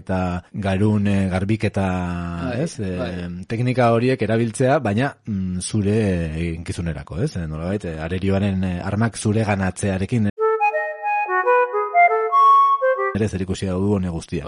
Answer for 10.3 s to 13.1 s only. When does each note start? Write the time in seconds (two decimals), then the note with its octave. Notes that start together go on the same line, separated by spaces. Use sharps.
10.38 A4
10.59 G#5
10.73 D#5
11.02 G#5
11.27 F#4
11.45 B4
11.72 G#4
11.93 F5
12.09 A4
12.30 C#6
12.81 C5
12.96 G4